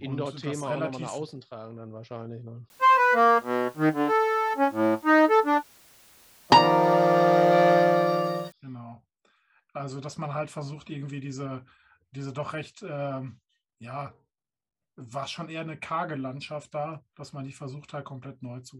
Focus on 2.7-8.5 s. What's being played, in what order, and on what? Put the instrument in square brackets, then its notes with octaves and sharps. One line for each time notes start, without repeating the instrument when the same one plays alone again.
[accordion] C5
B4
A#3
B2
D#3
D3
A4
C#4
A2
D#4
A4
D4
[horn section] D#3 D5 [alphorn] F3 [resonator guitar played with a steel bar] A#5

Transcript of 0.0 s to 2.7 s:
Indoor-Thema auch nochmal nach außen tragen dann wahrscheinlich. Ne?